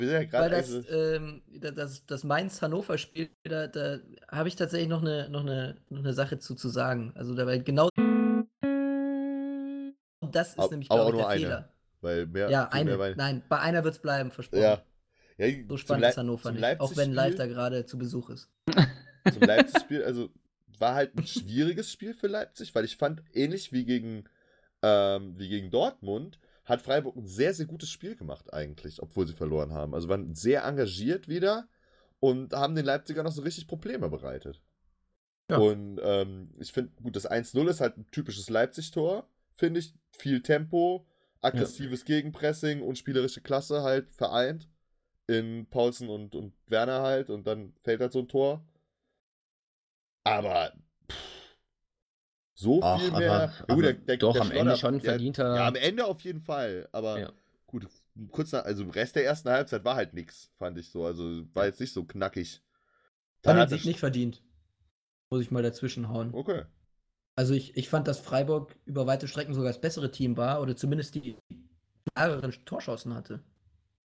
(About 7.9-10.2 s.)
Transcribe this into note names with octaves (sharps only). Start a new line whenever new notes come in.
A3 B3
C#4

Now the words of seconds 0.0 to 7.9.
sind ja gerade. das, ähm, das, das Mainz-Hannover-Spiel, da, da habe ich tatsächlich noch eine, noch, eine, noch eine Sache zu, zu sagen. Also, da, weil genau